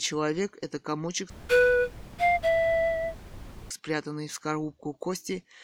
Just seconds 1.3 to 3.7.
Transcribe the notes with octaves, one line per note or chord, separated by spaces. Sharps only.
B4
F5
E5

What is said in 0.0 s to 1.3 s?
человек, это комочек,